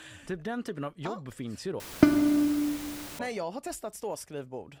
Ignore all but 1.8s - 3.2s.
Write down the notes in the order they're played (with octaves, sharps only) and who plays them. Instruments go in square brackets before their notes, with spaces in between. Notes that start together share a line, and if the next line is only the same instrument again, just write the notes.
[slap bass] D4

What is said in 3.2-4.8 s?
Nej, jag har testat ståskrivbord.